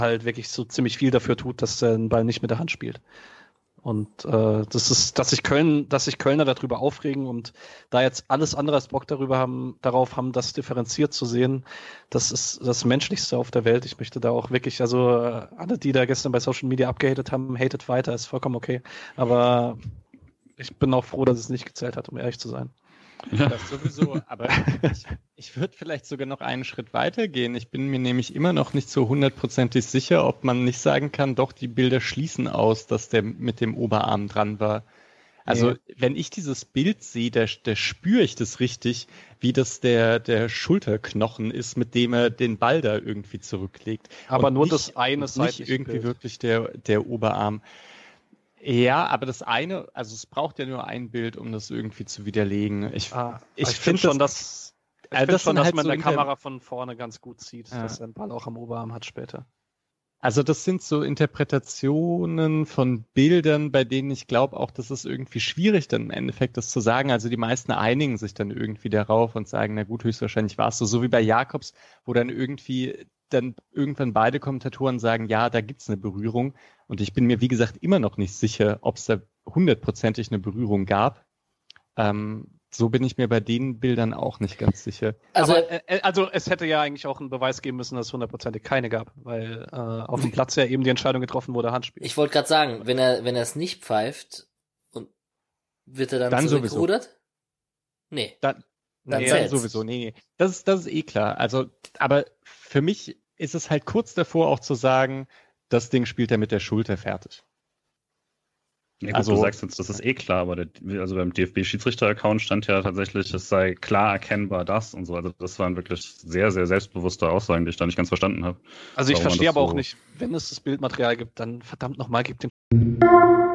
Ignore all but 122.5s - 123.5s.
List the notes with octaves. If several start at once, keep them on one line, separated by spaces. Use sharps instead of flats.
A#2
F4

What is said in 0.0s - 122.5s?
halt wirklich so ziemlich viel dafür tut, dass er den Ball nicht mit der Hand spielt. Und äh, das ist, dass sich Köln, dass sich Kölner darüber aufregen und da jetzt alles andere als Bock darüber haben, darauf haben, das differenziert zu sehen, das ist das Menschlichste auf der Welt. Ich möchte da auch wirklich, also alle, die da gestern bei Social Media abgehatet haben, hatet weiter, ist vollkommen okay. Aber Ich bin auch froh, dass es nicht gezählt hat, um ehrlich zu sein. Ja. Das sowieso, aber ich, ich würde vielleicht sogar noch einen Schritt weiter gehen. Ich bin mir nämlich immer noch nicht so hundertprozentig sicher, ob man nicht sagen kann, doch, die Bilder schließen aus, dass der mit dem Oberarm dran war. Also, ja. wenn ich dieses Bild sehe, da, da spüre ich das richtig, wie das der, der Schulterknochen ist, mit dem er den Ball da irgendwie zurücklegt. Aber Und nur nicht, das eine Nicht irgendwie Bild. wirklich der, der Oberarm. Ja, aber das eine, also es braucht ja nur ein Bild, um das irgendwie zu widerlegen. Ich, ah, ich, ich finde schon, dass, ich also das schon, dass halt man so der Kamera von vorne ganz gut sieht, ja. dass er den Ball auch am Oberarm hat später. Also das sind so Interpretationen von Bildern, bei denen ich glaube auch, dass es irgendwie schwierig dann im Endeffekt das zu sagen. Also die meisten einigen sich dann irgendwie darauf und sagen, na gut, höchstwahrscheinlich war es so. So wie bei Jakobs, wo dann irgendwie dann irgendwann beide Kommentatoren sagen, ja, da gibt's eine Berührung. Und ich bin mir, wie gesagt, immer noch nicht sicher, ob es da hundertprozentig eine Berührung gab. Ähm, so bin ich mir bei den Bildern auch nicht ganz sicher. Also, Aber, äh, äh, also es hätte ja eigentlich auch einen Beweis geben müssen, dass es hundertprozentig keine gab, weil äh, auf dem Platz ja eben die Entscheidung getroffen wurde, Handspiel. Ich wollte gerade sagen, wenn er wenn er es nicht pfeift und wird er dann, dann zurückgerudert? Nee. Dann, dann, nee, sowieso, nee, nee. Das ist, das ist eh klar. Also, aber für mich ist es halt kurz davor auch zu sagen, das Ding spielt er mit der Schulter fertig. Ja, gut, also, du sagst jetzt, das ist eh klar, aber der, also beim DFB-Schiedsrichter-Account stand ja tatsächlich, es sei klar erkennbar das und so. Also das waren wirklich sehr, sehr selbstbewusste Aussagen, die ich da nicht ganz verstanden habe. Also ich verstehe aber so auch nicht, wenn es das Bildmaterial gibt, dann verdammt nochmal, gibt den